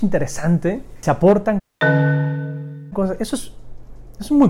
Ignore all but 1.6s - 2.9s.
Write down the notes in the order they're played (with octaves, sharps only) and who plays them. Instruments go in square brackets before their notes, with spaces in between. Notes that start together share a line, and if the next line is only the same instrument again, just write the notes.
[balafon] D3 E3 C#4 D#5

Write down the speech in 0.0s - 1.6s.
interesante, se aportan